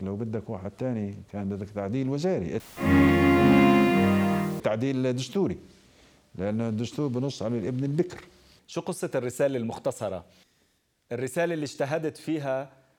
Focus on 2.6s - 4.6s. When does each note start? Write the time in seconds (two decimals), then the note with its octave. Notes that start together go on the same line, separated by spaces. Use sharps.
2.82 F2 D#3 G#3 C#4 F4
3.36 C#3 G#3 C4
3.91 G2 D#3 G3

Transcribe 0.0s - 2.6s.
لو بدك واحد ثاني كان بدك تعديل وزاري